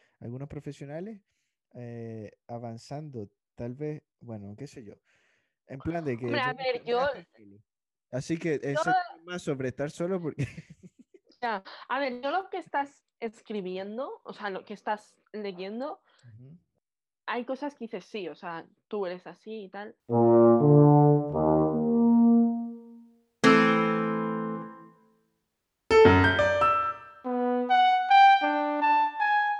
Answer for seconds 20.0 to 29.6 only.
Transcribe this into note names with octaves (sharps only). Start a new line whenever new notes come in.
A#2
D3
D#2
A#3
E3 A3 C4 A4 E6
A4
F#2
G6
D5
E6
B3
F#5
G5
D4
A5
G#5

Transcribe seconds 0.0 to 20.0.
Algunos profesionales eh, avanzando, tal vez, bueno, qué sé yo. En plan de que... a ver, yo... Así que es más sobre estar solo porque... a ver, yo lo que estás escribiendo, o sea, lo que estás leyendo, hay cosas que dices sí, o sea, tú eres así y tal.